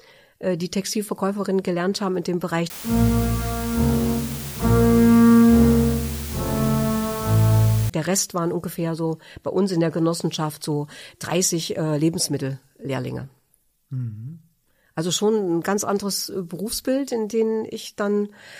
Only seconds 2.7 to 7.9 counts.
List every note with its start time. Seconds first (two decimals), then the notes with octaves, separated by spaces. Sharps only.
2.88 A#1 A2 A#3
3.75 D2 C#3
4.60 A#1 A#2 A#3
5.48 D2 C#3
6.34 F1 F2 C#3 A3
7.20 A1
7.25 A2